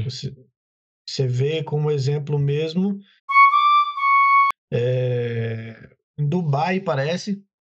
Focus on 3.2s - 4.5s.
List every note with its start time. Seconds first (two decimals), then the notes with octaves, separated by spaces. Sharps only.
3.29 C#6
3.51 D6
3.96 C#6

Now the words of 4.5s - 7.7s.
é, em Dubai parece,